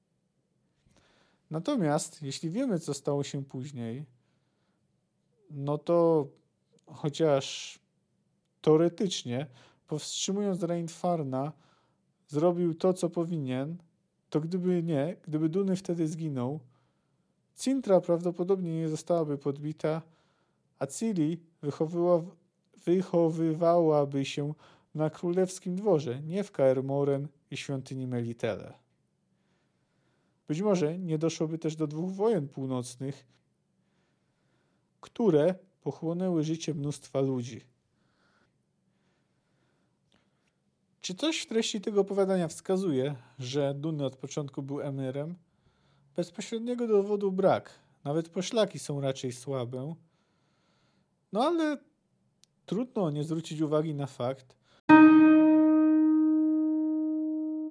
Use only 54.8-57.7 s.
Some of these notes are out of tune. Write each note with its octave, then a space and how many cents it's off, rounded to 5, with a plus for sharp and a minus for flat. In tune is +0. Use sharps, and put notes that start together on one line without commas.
D#4 +0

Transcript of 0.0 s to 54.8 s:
Natomiast, jeśli wiemy, co stało się później, no to chociaż teoretycznie, powstrzymując Reinfarna, zrobił to, co powinien, to gdyby nie, gdyby Duny wtedy zginął, Cintra prawdopodobnie nie zostałaby podbita, a Ciri wychowywałaby się na królewskim dworze, nie w Kaermoren i świątyni Melitele. Być może nie doszłoby też do dwóch wojen północnych, które pochłonęły życie mnóstwa ludzi. Czy coś w treści tego opowiadania wskazuje, że Duny od początku był emirem? Bezpośredniego dowodu brak. Nawet poszlaki są raczej słabe. No ale trudno nie zwrócić uwagi na fakt,